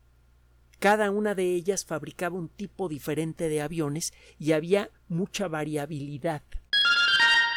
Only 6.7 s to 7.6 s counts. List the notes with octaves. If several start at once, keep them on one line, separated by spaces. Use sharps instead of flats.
G#6
F6
F6
G6
A#5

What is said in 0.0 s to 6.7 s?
Cada una de ellas fabricaba un tipo diferente de aviones y había mucha variabilidad